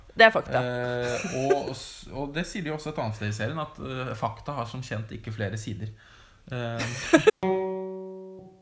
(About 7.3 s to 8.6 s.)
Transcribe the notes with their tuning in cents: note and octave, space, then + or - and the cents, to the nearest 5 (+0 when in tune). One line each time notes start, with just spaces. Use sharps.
F#3 +35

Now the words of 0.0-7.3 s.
Det er fakta. Eh, og, og det sier de også et annet sted i serien, at eh, fakta har som kjent ikke flere sider. Eh,